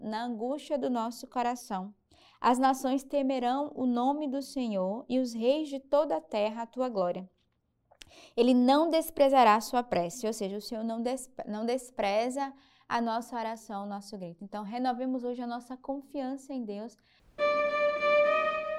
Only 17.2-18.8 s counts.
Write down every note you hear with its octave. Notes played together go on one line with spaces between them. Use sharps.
D5
D5
D5
D#5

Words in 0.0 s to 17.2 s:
na angústia do nosso coração. As nações temerão o nome do Senhor e os reis de toda a terra a tua glória. Ele não desprezará a sua prece, ou seja, o Senhor não, despre, não despreza a nossa oração, o nosso grito. Então, renovemos hoje a nossa confiança em Deus,